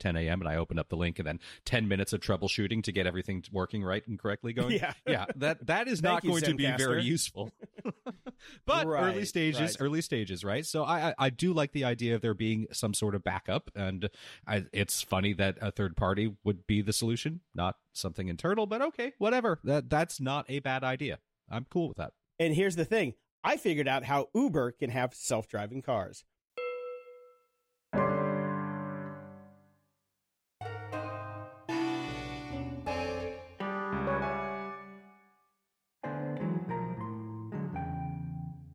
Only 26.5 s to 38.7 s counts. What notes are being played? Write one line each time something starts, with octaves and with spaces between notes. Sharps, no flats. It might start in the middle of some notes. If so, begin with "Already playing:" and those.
B4
G2 D3 C#4 D4 G4 C6
G#2 A#4 F#5
C3 D#4 C5
G2 C3 B3 D4 E4 F#4 A5 A6
A#1
D#2 B2 C#4
G#1 F2 C4 A4 C#5 D5 G#5
G3 D4 G4 G#4
C#2
C#4 B4 C#5
D5 E5 F#5 G#5
D3 A3 B3 C5 D5 G#5
E3 F#3 G#3
B1 F3 A#4 A#5
A2 C6
D3 F#3 G#3
E2 C#3 G5